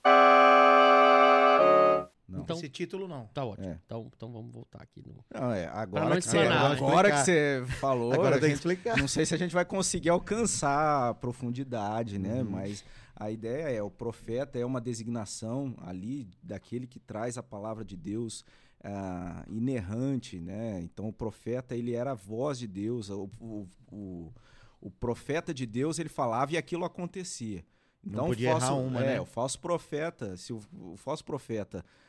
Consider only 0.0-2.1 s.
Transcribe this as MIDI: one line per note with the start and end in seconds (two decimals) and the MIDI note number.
0.05 1.55 60
0.05 1.55 68
0.05 1.55 74
0.05 1.55 76
0.05 1.55 78
1.58 1.97 38
1.58 1.97 54
1.58 1.97 61
1.58 1.97 75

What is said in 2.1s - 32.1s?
Não. Então, Esse título não. Tá ótimo. É. Então, então vamos voltar aqui no. Não, é, agora, que, você, agora que você falou, agora tem que explicar. Não sei se a gente vai conseguir alcançar a profundidade, né? Uhum. Mas a ideia é: o profeta é uma designação ali daquele que traz a palavra de Deus uh, inerrante, né? Então o profeta ele era a voz de Deus, o, o, o, o profeta de Deus ele falava e aquilo acontecia. Então, não podia falso, errar uma, é, né? O falso profeta, se o, o falso profeta